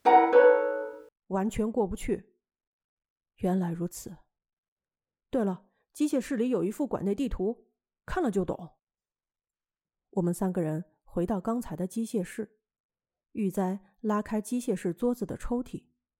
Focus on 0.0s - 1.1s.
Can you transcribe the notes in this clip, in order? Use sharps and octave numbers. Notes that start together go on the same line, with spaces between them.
E4 A#4 F#5 A#5
D#4 A4 B4 C#5